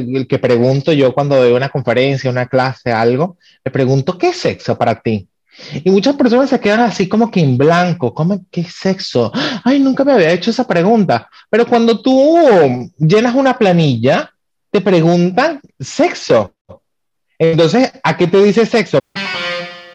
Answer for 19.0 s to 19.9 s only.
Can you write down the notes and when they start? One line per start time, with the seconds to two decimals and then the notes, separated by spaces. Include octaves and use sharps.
19.17 G3
19.25 F#4
19.34 F3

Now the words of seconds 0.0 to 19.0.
que pregunto, yo cuando doy una conferencia, una clase, algo, me pregunto, ¿qué es sexo para ti? Y muchas personas se quedan así como que en blanco, ¿cómo, ¿qué es sexo? Ay, nunca me había hecho esa pregunta. Pero cuando tú llenas una planilla, te preguntan sexo. Entonces, ¿a qué te dice sexo?